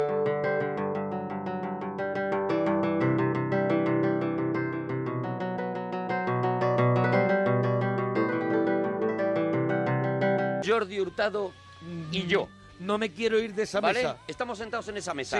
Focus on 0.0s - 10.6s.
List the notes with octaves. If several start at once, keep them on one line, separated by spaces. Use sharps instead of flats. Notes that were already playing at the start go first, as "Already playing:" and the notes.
Already playing: D3 A4
G2
D3
G3 C5
D3
G2
G2
F#3
G2
F#3
G2
G2
G3
G3
G2
E3 D5
G2
E3
C3 E5
C3
C3
G3 E5
E3
C3
G3 D5
E3
C3
C3 C5
E3
C3
B2
F#3
F#3
F#3 B4
F#3
F#3
F#3 C5
B2
F#3
B2 D5
B2
F#3
B4
G3 C5
G3
B2
B2 D5
G3
B2
A2 C5
E3 B4
G4
G3 A4
G3 B4
A2
A2
E5
G3 D5
E3
C3
G3 F#5
C3
G3
G3 F#5
G3